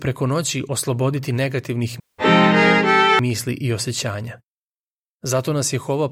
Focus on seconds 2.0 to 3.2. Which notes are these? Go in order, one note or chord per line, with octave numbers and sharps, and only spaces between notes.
C3 F3 G#3 C4 D#4 G4 A4
G#4 A#4
G4 A4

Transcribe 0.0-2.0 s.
preko noći osloboditi negativnih